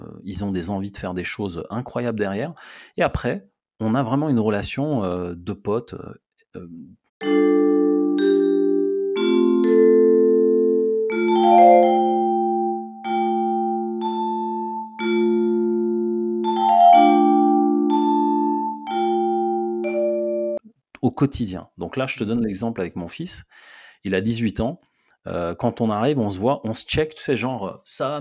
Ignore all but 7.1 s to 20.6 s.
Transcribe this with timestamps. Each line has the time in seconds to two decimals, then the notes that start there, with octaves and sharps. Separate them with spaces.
7.21 G3 D4 F4 A4
8.18 G4
9.16 A3 C4 F4
9.64 A4
11.10 A3 F4
11.28 A5
11.35 G5
11.43 F5
11.51 D5
11.58 C5
11.83 G5
13.05 A3 F4 G5
14.01 A5
14.99 A3 F4
16.44 A5
16.56 G5
16.69 F5
16.80 G5
16.93 A3 D4 F4
17.90 A5
18.87 A3 F4 G5
19.84 D5